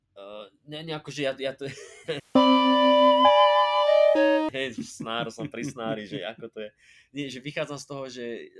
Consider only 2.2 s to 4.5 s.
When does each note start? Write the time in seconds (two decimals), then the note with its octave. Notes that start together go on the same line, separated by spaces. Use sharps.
2.35 C4 D5 B5
3.25 D5 G#5
3.86 D#5
4.15 D#4 C#5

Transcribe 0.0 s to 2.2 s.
Uh, ne, ne, akože ja, ja to